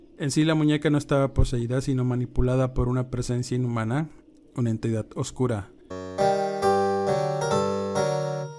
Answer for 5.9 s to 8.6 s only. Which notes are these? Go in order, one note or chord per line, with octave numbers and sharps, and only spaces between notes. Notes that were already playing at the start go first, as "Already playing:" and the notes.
Already playing: F#2
D#3 G3
G2 G4
D3 F#3
A#4
G2 A4
D3 F#3 A#4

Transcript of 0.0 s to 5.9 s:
En sí la muñeca no estaba poseída, sino manipulada por una presencia inhumana, una entidad oscura